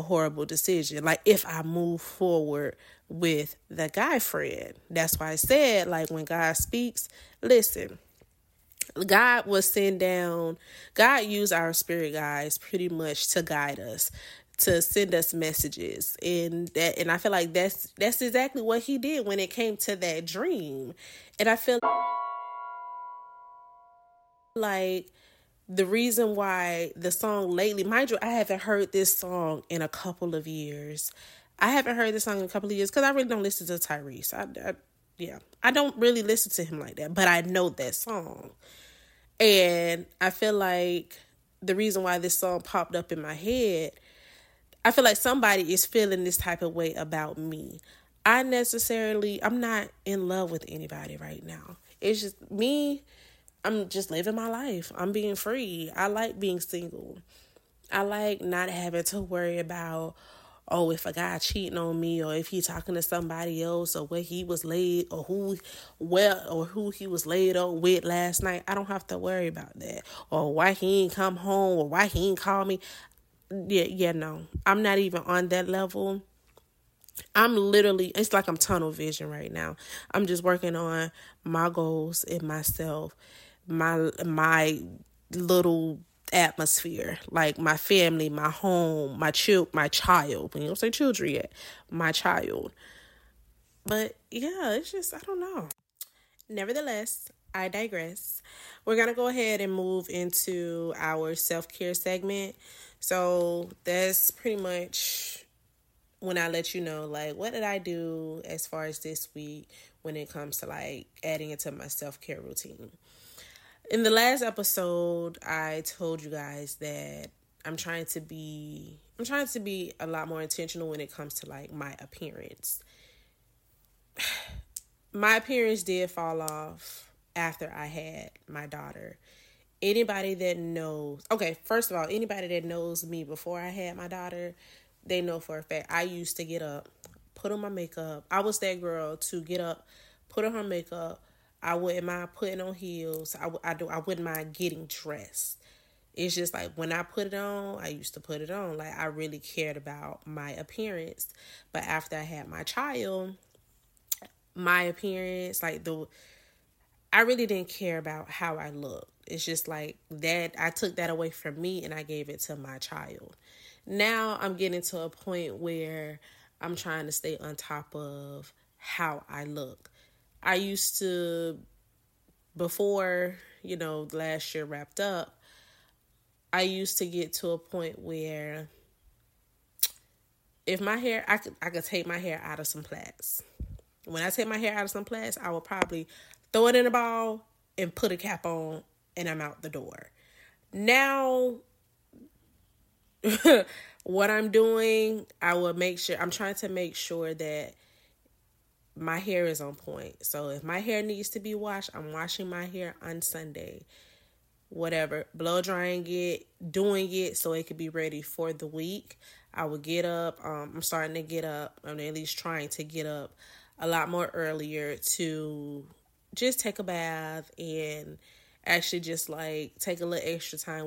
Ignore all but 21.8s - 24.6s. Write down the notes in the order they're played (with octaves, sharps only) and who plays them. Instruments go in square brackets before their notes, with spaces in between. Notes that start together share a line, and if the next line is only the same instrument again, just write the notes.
[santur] F5 B5 C#6